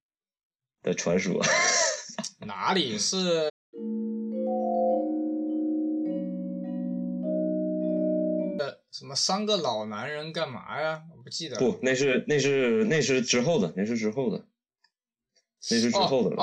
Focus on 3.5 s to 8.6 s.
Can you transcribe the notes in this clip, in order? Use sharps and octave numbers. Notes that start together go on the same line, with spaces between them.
A3 D4 F4 A#4
A3 D4 F4 C5
F#5
F5
C5
A#3 D#4 F#4 C#5
A#3 D#4 F#4
F#3 B3 D4 C#5
F#3 B3 D4
F#3 B3 D#4 F#4 D#5
F#3 B3 D#4 F#4 D#5
D5
D#5
G3 A#3 D4 F#4 D5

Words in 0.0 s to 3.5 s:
的传说。哪里是